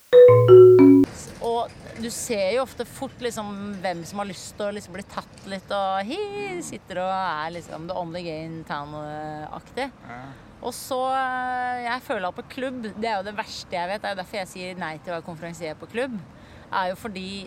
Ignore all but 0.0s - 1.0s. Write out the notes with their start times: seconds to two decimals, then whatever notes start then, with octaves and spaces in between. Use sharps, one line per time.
0.13 B4
0.28 A#2
0.48 F#4
0.79 C#4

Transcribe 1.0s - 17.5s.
Og du ser jo ofte fort liksom hvem som har lyst til å liksom bli tatt litt og hi, sitter og er liksom the only gay in town-aktig. Ja. Og så eh, Jeg føler at på klubb, det er jo det verste jeg vet, det er jo derfor jeg sier nei til å være konferansier på klubb, er jo fordi